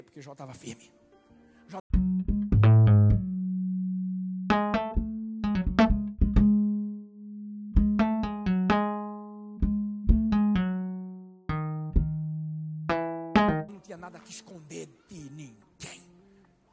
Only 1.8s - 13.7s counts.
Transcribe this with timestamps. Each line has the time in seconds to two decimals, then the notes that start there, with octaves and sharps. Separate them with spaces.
1.94 F#3
2.28 G#3
2.52 G#2
2.63 A2
2.87 G#2
3.10 F#3
4.50 G#3
4.74 A3
4.97 A3
5.44 G#3
5.55 F#3
5.67 F#3
5.78 A3
5.90 G#3
6.21 G#3
6.36 G#3
7.76 G#3
7.99 A3
8.23 G#3
8.46 F#3
8.70 G#3
9.62 G#3
10.09 A3
10.32 G#3
10.55 F#3
11.49 D#3
11.96 D#3
12.89 E3
13.35 G#3
13.48 D#3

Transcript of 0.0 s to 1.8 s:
Porque Jó estava firme. Jó